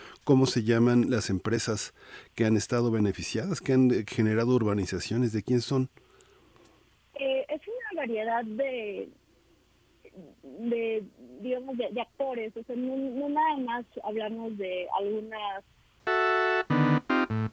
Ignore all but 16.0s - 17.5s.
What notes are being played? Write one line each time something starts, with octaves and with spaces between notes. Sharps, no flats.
F#4 A4 E5
D3 D#3 B3
C4 D#4 F4 G4
A2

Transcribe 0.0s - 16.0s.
cómo se llaman las empresas que han estado beneficiadas, que han eh, generado urbanizaciones, de quién son. Es una variedad de, de digamos, de, de actores. O sea, no, nada más hablamos de algunas